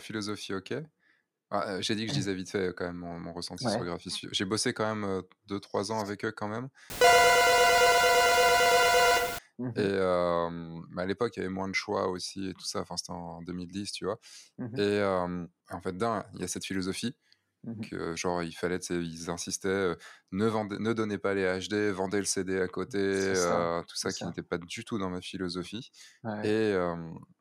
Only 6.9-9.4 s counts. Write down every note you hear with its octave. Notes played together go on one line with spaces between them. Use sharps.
B4 F5